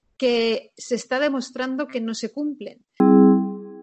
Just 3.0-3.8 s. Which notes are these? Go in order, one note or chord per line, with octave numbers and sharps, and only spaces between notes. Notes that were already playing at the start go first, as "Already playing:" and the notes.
Already playing: G3 C4 E4 G#4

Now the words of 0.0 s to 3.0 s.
que se está demostrando que no se cumplen.